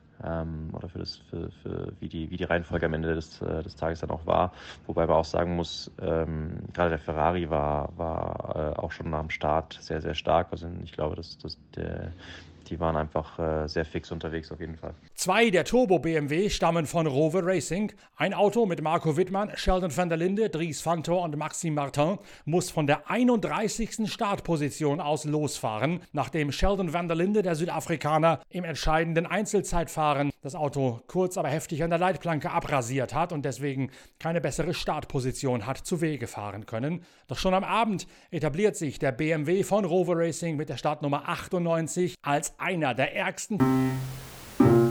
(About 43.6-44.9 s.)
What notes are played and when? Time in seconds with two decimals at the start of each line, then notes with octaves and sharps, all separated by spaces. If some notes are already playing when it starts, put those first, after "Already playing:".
Already playing: C3
44.60 C3
44.65 A#2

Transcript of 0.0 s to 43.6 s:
ähm, oder für das, für, für wie die, wie die Reihenfolge am Ende des, äh, des Tages dann auch war. Wobei man auch sagen muss, ähm, gerade der Ferrari war, war äh, auch schon am Start sehr, sehr stark. Also ich glaube, dass, dass der, die waren einfach äh, sehr fix unterwegs auf jeden Fall. Zwei der Turbo-BMW stammen von Rover Racing. Ein Auto mit Marco Wittmann, Sheldon van der Linde, Dries Fantor und Maxime Martin muss von der 31. Startposition aus losfahren, nachdem Sheldon van der Linde, der Südafrikaner, im entscheidenden Einzelzeitfahren das Auto kurz aber heftig an der Leitplanke abrasiert hat und deswegen keine bessere Startposition hat zu Wege fahren können. Doch schon am Abend etabliert sich der BMW von Rover Racing mit der Startnummer 98 als einer der ärgsten